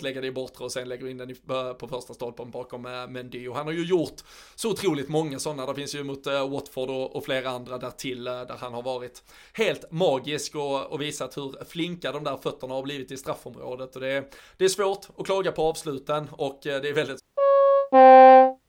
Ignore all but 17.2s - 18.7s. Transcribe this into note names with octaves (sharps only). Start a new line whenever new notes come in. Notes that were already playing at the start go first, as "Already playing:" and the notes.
C#5
C4